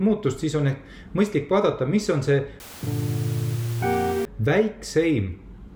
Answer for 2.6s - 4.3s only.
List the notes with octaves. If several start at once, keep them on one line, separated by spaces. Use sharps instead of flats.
G2 A#2 D3
F2 A#3 G4 F#5 G5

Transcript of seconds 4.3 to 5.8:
väikseim